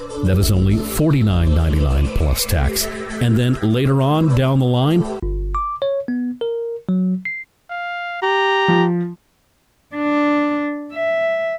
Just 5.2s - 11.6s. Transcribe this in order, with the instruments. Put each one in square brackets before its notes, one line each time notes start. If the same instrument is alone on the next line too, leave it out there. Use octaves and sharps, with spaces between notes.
[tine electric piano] G1
D6
C#5
B3
A#4
F#3
C7
[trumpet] F5
[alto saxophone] G4 [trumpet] A#5
[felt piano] F3
[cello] D4
E5